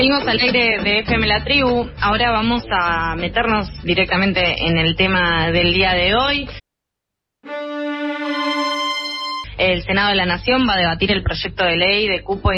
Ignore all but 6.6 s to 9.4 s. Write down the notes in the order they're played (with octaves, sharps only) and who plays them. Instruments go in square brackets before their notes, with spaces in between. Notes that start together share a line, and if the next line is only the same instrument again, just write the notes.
[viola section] D4
[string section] C6